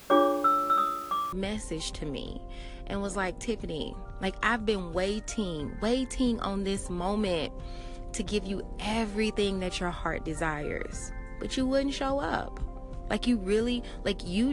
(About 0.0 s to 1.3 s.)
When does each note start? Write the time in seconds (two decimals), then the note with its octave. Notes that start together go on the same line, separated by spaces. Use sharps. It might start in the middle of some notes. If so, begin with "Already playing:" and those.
0.10 D4 F4 G#4 C#5 D6
0.44 E6
0.70 E6
0.78 D#6
1.11 D6